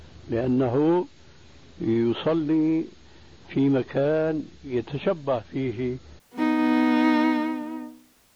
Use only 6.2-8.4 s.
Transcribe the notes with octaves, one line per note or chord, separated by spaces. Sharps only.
B3 D#4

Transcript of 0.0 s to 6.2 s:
لأنه يصلي في مكان يتشبه فيه